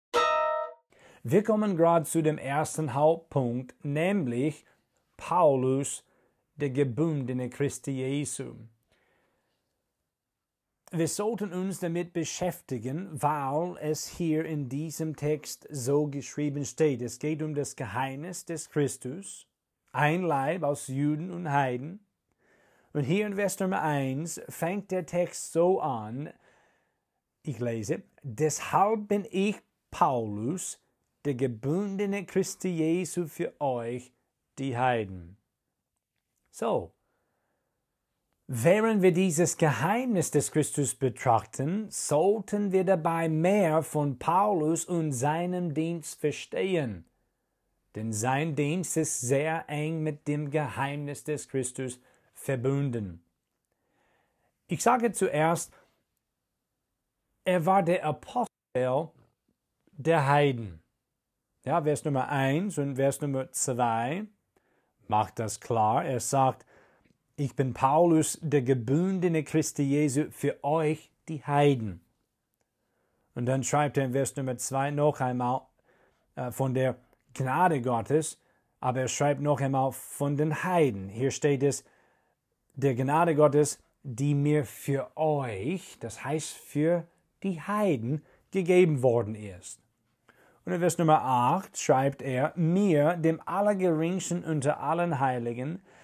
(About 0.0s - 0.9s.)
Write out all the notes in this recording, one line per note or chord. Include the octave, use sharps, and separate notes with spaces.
B4 D#5 E5 A#5